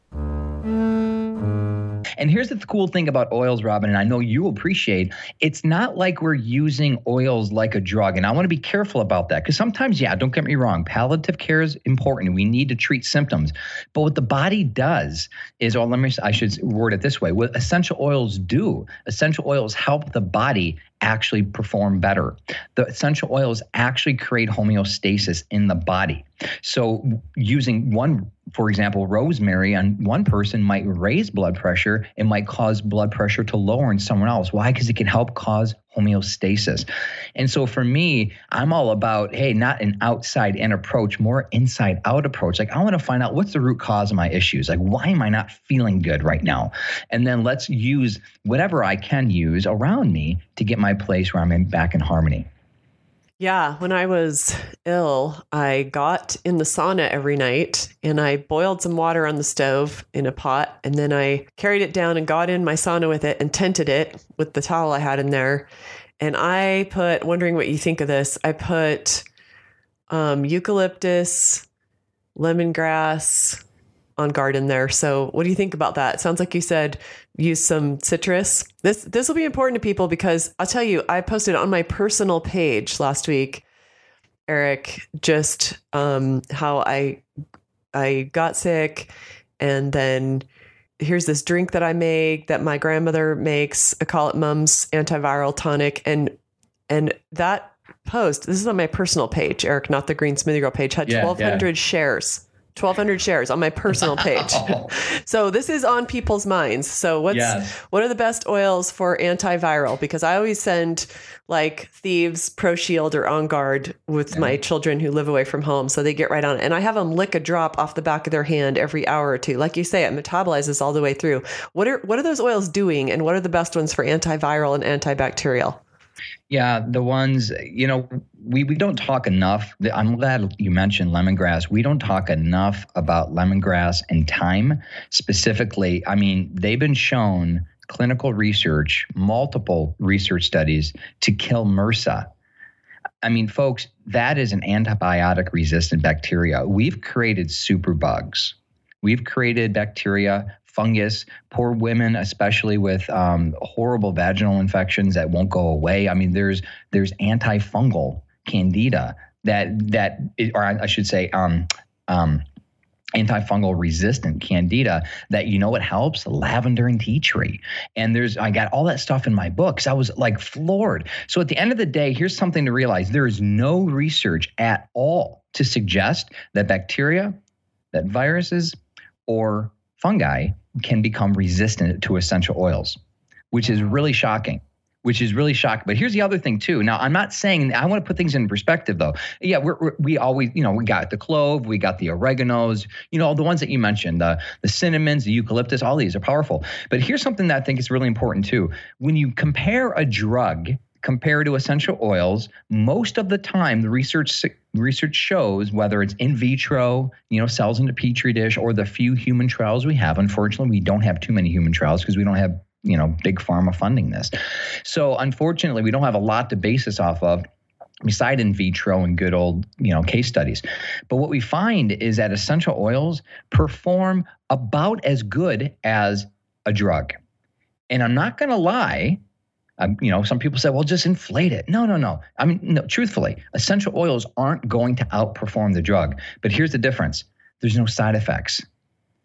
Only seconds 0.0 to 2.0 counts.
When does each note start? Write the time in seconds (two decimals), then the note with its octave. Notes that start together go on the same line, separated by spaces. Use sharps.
0.13 D2
0.64 A3
1.36 G#2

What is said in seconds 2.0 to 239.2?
And here's the cool thing about oils, Robin, and I know you appreciate it's not like we're using oils like a drug. And I want to be careful about that because sometimes, yeah, don't get me wrong, palliative care is important. We need to treat symptoms. But what the body does is, oh, let me, I should word word it this way. What essential oils do essential oils help the body actually perform better the essential oils actually create homeostasis in the body so using one for example, rosemary on one person might raise blood pressure. It might cause blood pressure to lower in someone else. Why? Because it can help cause homeostasis. And so for me, I'm all about, hey, not an outside in approach, more inside out approach. Like, I want to find out what's the root cause of my issues. Like, why am I not feeling good right now? And then let's use whatever I can use around me to get my place where I'm in, back in harmony. Yeah, when I was ill, I got in the sauna every night and I boiled some water on the stove in a pot and then I carried it down and got in my sauna with it and tented it with the towel I had in there. And I put, wondering what you think of this, I put um, eucalyptus, lemongrass, on guard in there. So, what do you think about that? It sounds like you said use some citrus. This this will be important to people because I'll tell you, I posted on my personal page last week. Eric, just um, how I I got sick, and then here's this drink that I make that my grandmother makes. I call it Mum's antiviral tonic, and and that post. This is on my personal page, Eric, not the Green Smoothie Girl page. Had Yeah, twelve hundred yeah. shares. 1200 shares on my personal page. Wow. So this is on people's minds. So what's Yes. what are the best oils for antiviral? Because I always send like Thieves, Pro Shield, or On Guard with my children who live away from home, so they get right on it. And I have them lick a drop off the back of their hand every hour or two. Like you say, it metabolizes all the way through. What are what are those oils doing, and what are the best ones for antiviral and antibacterial? Yeah, the ones, you know, we, we don't talk enough. I'm glad you mentioned lemongrass. We don't talk enough about lemongrass and thyme specifically. I mean, they've been shown clinical research, multiple research studies to kill MRSA. I mean, folks, that is an antibiotic resistant bacteria. We've created superbugs. We've created bacteria, fungus, poor women, especially with um, horrible vaginal infections that won't go away. I mean, there's there's antifungal candida that that or I should say um, um, antifungal resistant candida that you know what helps? Lavender and tea tree. And there's i got all that stuff in my books. I was like floored. So at the end of the day here's something to realize. There is no research at all to suggest that bacteria that viruses or fungi can become resistant to essential oils which is really shocking which is really shocking. But here's the other thing too. Now, I'm not saying I want to put things in perspective though. Yeah, we're, we're, we always, you know, we got the clove, we got the oreganos, you know, all the ones that you mentioned, the the cinnamons, the eucalyptus, all these are powerful. But here's something that I think is really important too. When you compare a drug compared to essential oils, most of the time the research research shows whether it's in vitro, you know, cells in a petri dish, or the few human trials we have. Unfortunately, we don't have too many human trials because we don't have you know big pharma funding this. So unfortunately, we don't have a lot to base this off of beside in vitro and good old you know case studies but what we find is that essential oils perform about as good as a drug and i'm not going to lie um, you know some people say well just inflate it. No no no. I mean no truthfully essential oils aren't going to outperform the drug. But here's the difference. There's no side effects.